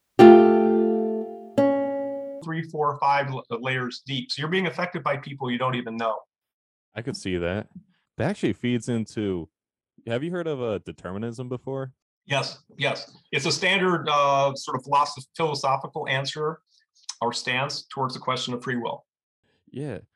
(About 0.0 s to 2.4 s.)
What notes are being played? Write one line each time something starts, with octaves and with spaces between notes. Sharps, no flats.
A3 F4 G4
C#4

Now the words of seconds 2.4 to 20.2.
three four five layers deep. So you're being affected by people you don't even know. I could see that. That actually feeds into have you heard of a uh, determinism before? Yes yes. It's a standard uh, sort of philosoph- philosophical answer or stance towards the question of free will. Yeah.